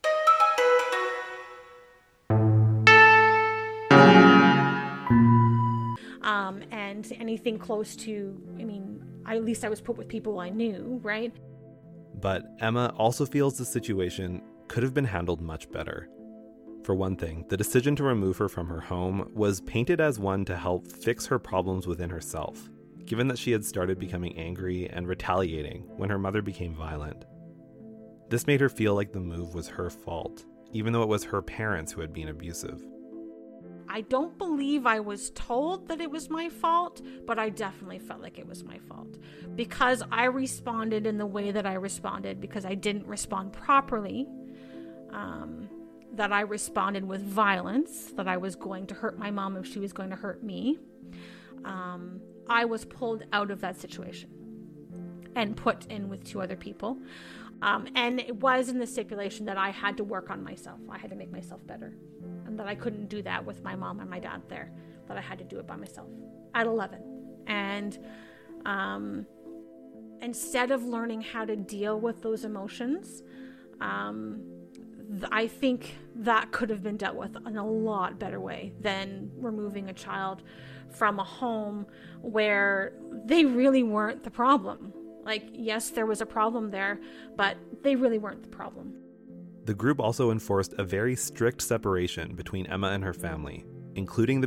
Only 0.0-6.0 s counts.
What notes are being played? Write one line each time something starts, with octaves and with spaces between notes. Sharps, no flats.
D#5
E6
G#5
B4
B4
F#4
A2
A4
A#2 C#3 F#3 G3
A#2 B5